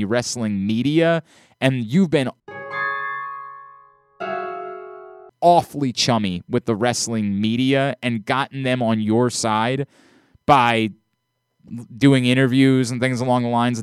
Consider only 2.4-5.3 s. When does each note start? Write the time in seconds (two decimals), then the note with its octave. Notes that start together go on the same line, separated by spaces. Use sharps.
2.48 G#4 C#5
2.70 C6 C#6 D#6 G#6 A6 C7
4.20 F#4 G#4 E5 F5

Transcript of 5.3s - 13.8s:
awfully chummy with the wrestling media and gotten them on your side by doing interviews and things along the lines